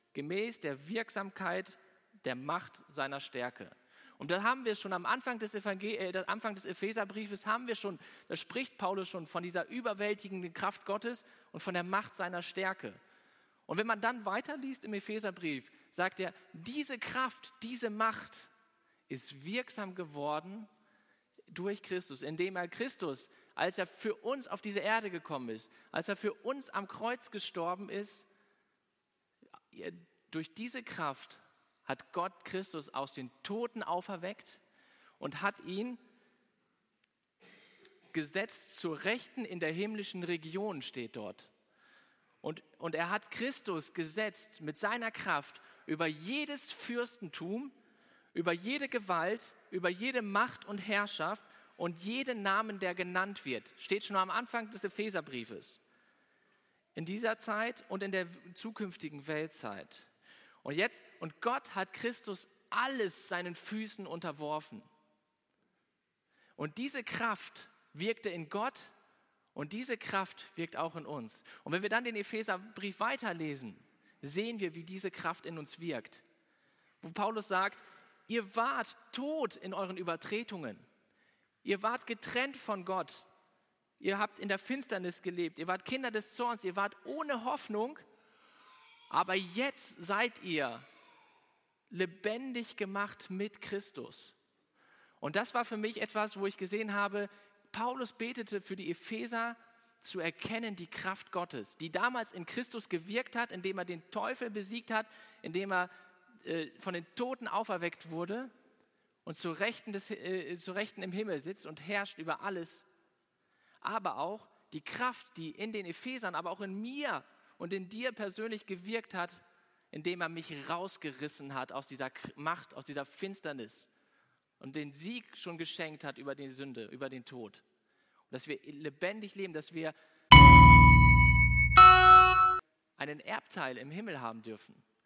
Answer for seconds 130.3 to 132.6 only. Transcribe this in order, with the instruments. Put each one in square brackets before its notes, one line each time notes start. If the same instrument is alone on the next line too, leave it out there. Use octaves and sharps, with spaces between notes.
[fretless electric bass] A#1 D#2 C#3 [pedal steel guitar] B5 [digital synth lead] C#7
[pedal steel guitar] F#4 [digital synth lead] E6